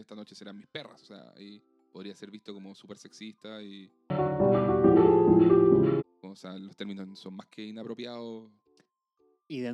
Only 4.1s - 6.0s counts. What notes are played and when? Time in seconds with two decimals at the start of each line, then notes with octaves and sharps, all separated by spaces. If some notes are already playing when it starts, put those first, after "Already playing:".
Already playing: D3 F#3
4.18 F#4
4.40 B2 G3 F#4
4.55 G4
4.68 F#4
4.84 A2 F3 G#3 G4
4.97 A4
5.05 G#4
5.27 A2 F3 G#3 G#4
5.50 G4
5.71 C#3 E3 G#3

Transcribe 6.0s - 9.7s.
o sea, los términos son más que inapropiados. Y de